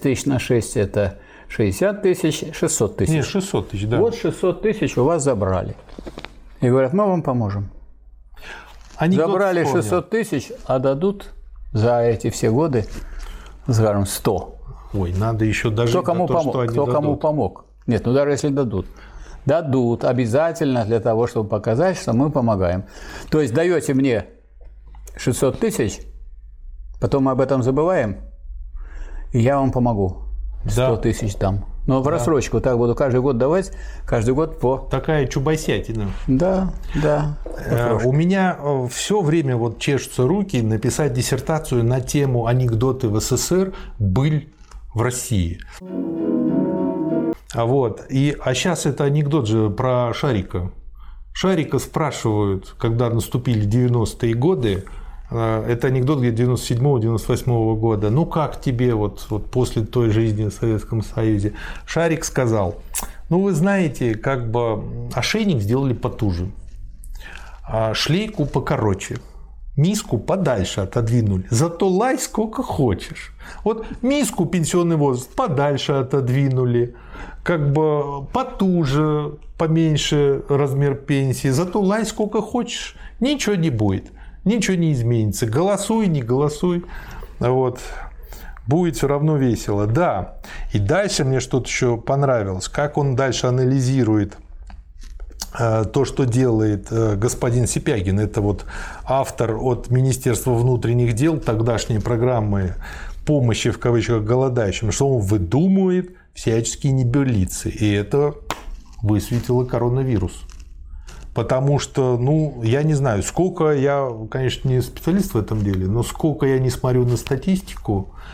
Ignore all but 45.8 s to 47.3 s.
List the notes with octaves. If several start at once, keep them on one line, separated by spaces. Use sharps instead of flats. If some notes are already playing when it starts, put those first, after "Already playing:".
Already playing: F#3
A#3 C#4 E4
E3
G#3 B3 D#4
D#3
F#3 C#4 E4
F#3
C#4 E4
D#3
A#3 E4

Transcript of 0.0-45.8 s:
тысяч на 6– это 60 тысяч, 600 тысяч. Нет, 600 тысяч, да. Вот 600 тысяч у вас забрали. И говорят, мы вам поможем. Анекдот Забрали вспомнил. 600 тысяч, а дадут за эти все годы, скажем, 100. Ой, надо еще даже кто кому то, помог, что они Кто дадут. кому помог. Нет, ну даже если дадут. Дадут обязательно для того, чтобы показать, что мы помогаем. То есть даете мне 600 тысяч, Потом мы об этом забываем, и я вам помогу. 100 да. тысяч там. Но в да. рассрочку так буду каждый год давать, каждый год по... Такая чубасятина. Да, да. Э, у меня э, все время вот чешутся руки написать диссертацию на тему анекдоты в СССР «Быль в России».